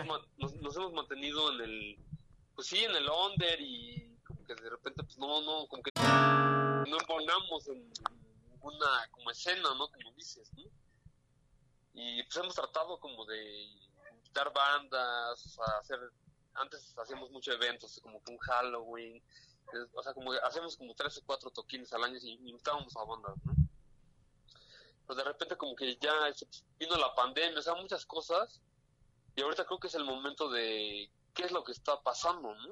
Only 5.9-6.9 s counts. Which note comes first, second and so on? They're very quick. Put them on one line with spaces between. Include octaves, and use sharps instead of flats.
E4 A#3 C#3 D4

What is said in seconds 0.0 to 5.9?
hemos, nos, nos hemos mantenido en el, pues sí, en el under y como que de repente, pues no, no, como que